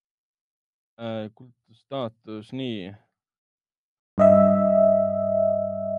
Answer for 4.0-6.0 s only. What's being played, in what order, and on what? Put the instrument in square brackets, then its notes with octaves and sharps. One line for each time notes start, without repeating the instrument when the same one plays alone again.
[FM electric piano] G2 D#5 E5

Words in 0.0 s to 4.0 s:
äh,. kultusstaatus, nii.